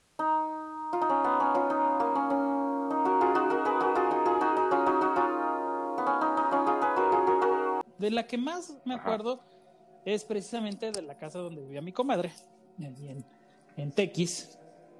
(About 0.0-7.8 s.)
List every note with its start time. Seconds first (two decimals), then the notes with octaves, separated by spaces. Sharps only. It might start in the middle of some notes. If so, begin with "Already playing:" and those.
0.19 D#4
0.93 F4
1.02 D#4
1.10 C#4
1.24 B3
1.40 C#4
1.55 C#4 F4
1.70 D#4
2.00 A#3
2.15 C#4
2.30 C#4
2.90 D#4
3.05 F#4 A#4
3.21 F4 G#4
3.35 D#4 F#4
3.50 F#4 A#4
3.65 G#4 B4
3.80 F#4 A#4
3.95 F4 G#4
4.11 D#4 F#4
4.26 F4 G#4
4.41 D#4 F#4
4.57 D#4
4.71 C#4 F4
4.86 D#4 F#4
5.01 D#4 F#4
5.16 C#4 F4
5.98 B3
6.06 C#4
6.21 D#4
6.37 D#4
6.51 C#4 F4
6.67 F4 G#4
6.81 G#4 B4
6.96 F#4 A#4
7.12 F4 G#4
7.27 F#4 A#4
7.42 F#4 A#4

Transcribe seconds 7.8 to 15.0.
De la que más me Ajá. acuerdo es precisamente de la casa donde vivía mi comadre, en, en Tequis.